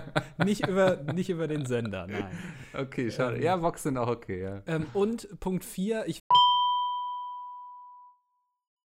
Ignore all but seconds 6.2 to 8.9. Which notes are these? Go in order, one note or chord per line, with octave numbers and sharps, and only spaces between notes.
B5 G7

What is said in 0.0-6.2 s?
Nicht über, nicht über den Sender, nein. okay, schade. Ja, Vox sind auch okay, ja. Ähm, und Punkt 4, ich